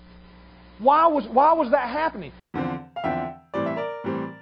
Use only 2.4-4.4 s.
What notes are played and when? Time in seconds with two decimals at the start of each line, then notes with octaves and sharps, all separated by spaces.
2.54 E2 D3 F3 C4
2.96 F5
3.04 E2 D3 F3 C4 E5 G5
3.54 A2 E3 G3 C4 D5
3.66 E5
3.76 A#4 D5
4.04 A2 E3 G3 C4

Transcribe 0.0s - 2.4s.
Why was, why was that happening?